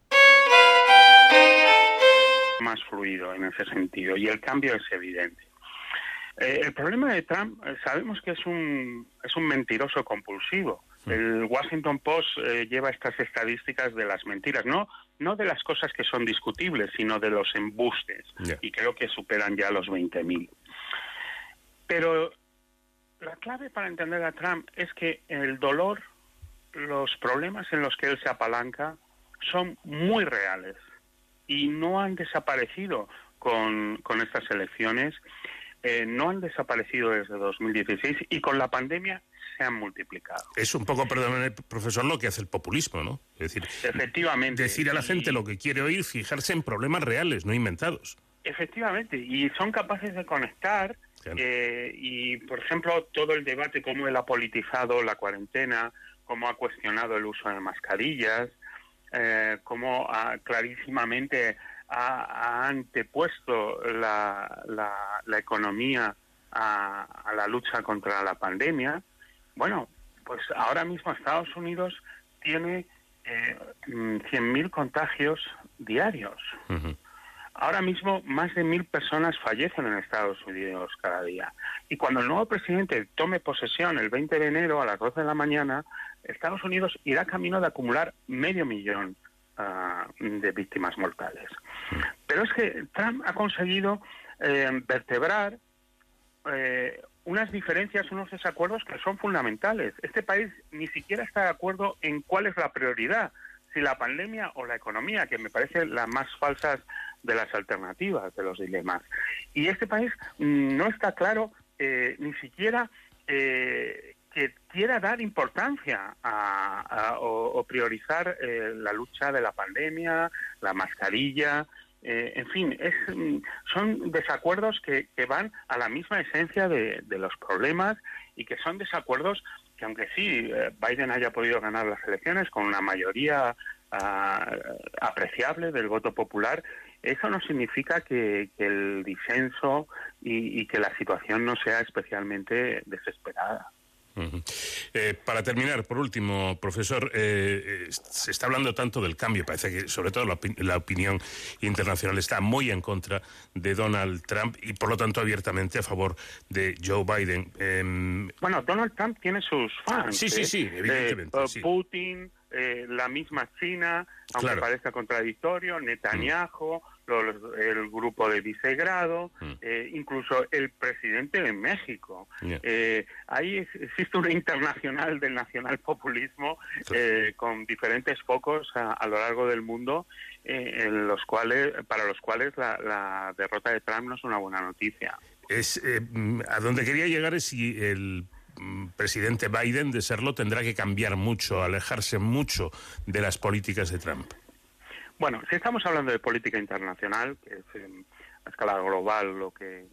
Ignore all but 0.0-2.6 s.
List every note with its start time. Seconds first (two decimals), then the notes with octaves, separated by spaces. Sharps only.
0.11 C#5
0.48 B4 F5
0.86 G5
1.29 D#4 C5
1.64 A4
1.99 C5